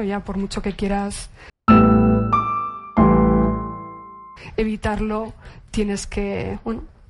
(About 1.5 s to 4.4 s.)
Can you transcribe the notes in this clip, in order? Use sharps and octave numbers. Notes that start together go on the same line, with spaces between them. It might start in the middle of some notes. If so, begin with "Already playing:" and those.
A1 A2 G3 B3 E6
D6
A1 A2 E3 G3 C6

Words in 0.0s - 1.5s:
Ya por mucho que quieras